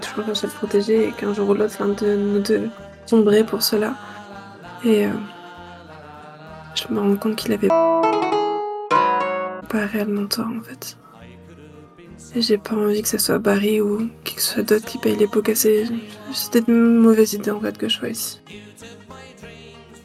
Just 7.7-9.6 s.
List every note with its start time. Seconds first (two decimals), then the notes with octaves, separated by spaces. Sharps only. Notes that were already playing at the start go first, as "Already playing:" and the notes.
Already playing: A2 E3 E4
8.03 A4
8.13 G#4
8.22 F#4
8.32 G#4
8.91 G#2 F#3 B4
9.20 C#5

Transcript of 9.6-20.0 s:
pas réellement tort en fait. Et j'ai pas envie que ce soit Barry ou qui que ce soit d'autre qui paye les pots cassés. C'était une mauvaise idée en fait que je sois.